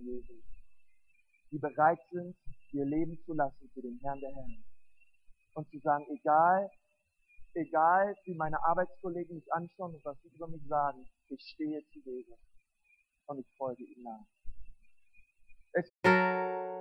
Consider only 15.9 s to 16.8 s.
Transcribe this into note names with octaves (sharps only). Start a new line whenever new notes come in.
F#3 A4 A#4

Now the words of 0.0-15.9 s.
Jesu, die bereit sind, ihr Leben zu lassen für den Herrn der Herren. Und zu sagen, egal, egal wie meine Arbeitskollegen mich anschauen und was sie über mich sagen, ich stehe zu Jesus und ich folge ihm nach. Es